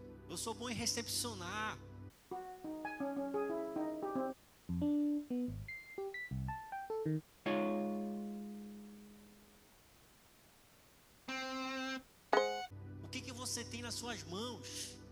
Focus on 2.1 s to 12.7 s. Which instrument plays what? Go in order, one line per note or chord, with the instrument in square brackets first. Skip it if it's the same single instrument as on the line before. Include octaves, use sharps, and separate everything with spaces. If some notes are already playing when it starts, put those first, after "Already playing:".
[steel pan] F#4
D#4
G#5
C#4
C#4
G#4
E4
D#4
G4
C4
[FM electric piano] F2
D4
B3
G#1
C7
G4
B6
C2
A5
G5
A4
D#3
[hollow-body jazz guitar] G#3 D#4 F4 C#5
[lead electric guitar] C4
[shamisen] G#3 C5 [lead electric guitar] F#5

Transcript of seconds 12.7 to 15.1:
O que que você tem nas suas mãos?